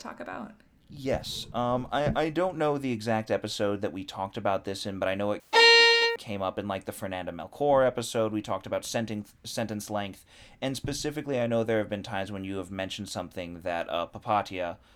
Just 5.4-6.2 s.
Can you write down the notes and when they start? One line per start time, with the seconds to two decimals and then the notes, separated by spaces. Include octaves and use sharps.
5.53 A#4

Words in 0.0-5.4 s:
talk about? Yes. Um, I, I don't know the exact episode that we talked about this in, but I know it